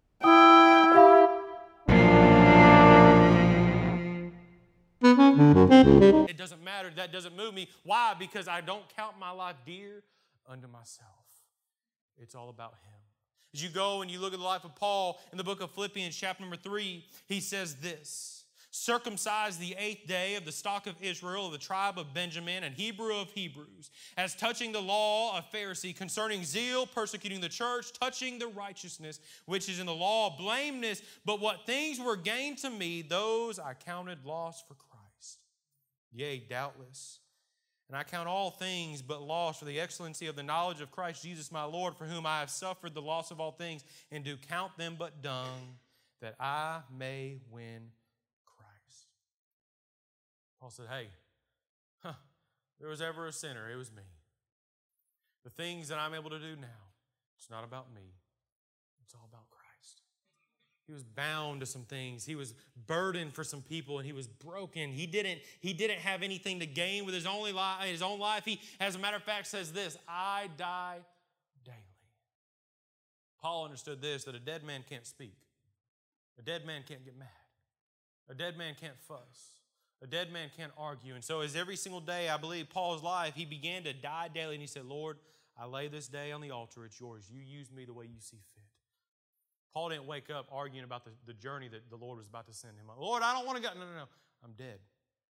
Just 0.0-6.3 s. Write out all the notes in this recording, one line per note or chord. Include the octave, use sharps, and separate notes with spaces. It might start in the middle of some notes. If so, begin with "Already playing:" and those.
E4 G5 D#6
G4 E5 F5 B5
B1 F#2 A#2 F3 A#3 D4
B3
C#4
D3
F#2
C4
C#2
G3
D#4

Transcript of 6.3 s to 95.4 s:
It doesn't matter. That doesn't move me. Why? Because I don't count my life dear unto myself. It's all about him. As you go and you look at the life of Paul in the book of Philippians, chapter number three, he says this circumcised the eighth day of the stock of Israel, of the tribe of Benjamin, and Hebrew of Hebrews, as touching the law of Pharisee, concerning zeal, persecuting the church, touching the righteousness which is in the law, blameless, but what things were gained to me, those I counted loss for Christ. Yea, doubtless. And I count all things but loss for the excellency of the knowledge of Christ Jesus my Lord, for whom I have suffered the loss of all things, and do count them but dung, that I may win. Paul said, Hey, huh, there was ever a sinner, it was me. The things that I'm able to do now, it's not about me, it's all about Christ. He was bound to some things. He was burdened for some people and he was broken. He didn't, he didn't have anything to gain with his, only life, his own life. He, as a matter of fact, says this I die daily. Paul understood this that a dead man can't speak, a dead man can't get mad, a dead man can't fuss. A dead man can't argue. And so, as every single day, I believe Paul's life, he began to die daily. And he said, Lord, I lay this day on the altar. It's yours. You use me the way you see fit. Paul didn't wake up arguing about the, the journey that the Lord was about to send him. Lord, I don't want to go. No, no, no. I'm dead.